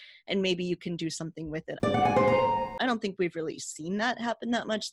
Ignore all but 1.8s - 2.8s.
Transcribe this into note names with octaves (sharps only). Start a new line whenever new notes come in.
D5
F#5
G#5
C5
A#5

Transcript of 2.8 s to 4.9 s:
I don't think we've really seen that happen that much.